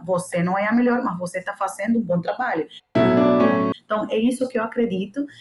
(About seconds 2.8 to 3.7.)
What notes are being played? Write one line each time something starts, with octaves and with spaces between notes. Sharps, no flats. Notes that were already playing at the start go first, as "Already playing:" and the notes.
B2 F#3 A3 E4
D4
A2 F#3 A3 C#4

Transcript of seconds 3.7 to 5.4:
Então, é isso que eu acredito